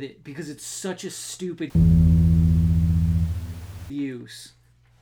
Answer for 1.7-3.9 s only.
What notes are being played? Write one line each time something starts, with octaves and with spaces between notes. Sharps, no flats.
G1 E2